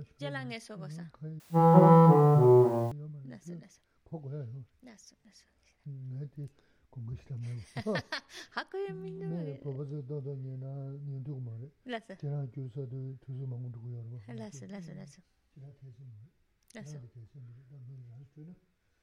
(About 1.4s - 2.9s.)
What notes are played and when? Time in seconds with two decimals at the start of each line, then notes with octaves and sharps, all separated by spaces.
1.53 E3
1.75 F#3
1.80 E3
2.08 D3
2.36 B2
2.64 A#2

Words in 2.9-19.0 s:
나서 나서. 거고야. 나서 나서. 내가 공부시다 뭐. 학교에 민도. 네, 버버도 도도니나 니도 말해. 나서. 제가 교수도 두수 먹는 거고 여러분. 나서 나서 나서. 제가 대신 뭐. 나서. 대신 뭐 너는 할 수는